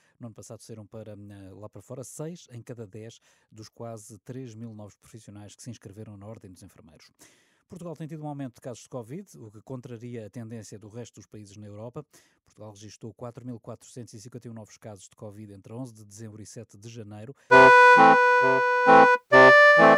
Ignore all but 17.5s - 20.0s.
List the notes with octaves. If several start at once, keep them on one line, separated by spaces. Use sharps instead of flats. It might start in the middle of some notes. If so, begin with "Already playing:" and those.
C3 B4
E3 A3 C4
C3
E3 A3 C4
C3 D5
E3 A3 C4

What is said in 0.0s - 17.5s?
No ano passado saíram para eh, lá para fora seis em cada dez dos quase 3 mil novos profissionais que se inscreveram na Ordem dos Enfermeiros. Portugal tem tido um aumento de casos de Covid, o que contraria a tendência do resto dos países na Europa. Portugal registrou 4.451 novos casos de Covid entre 11 de dezembro e 7 de janeiro,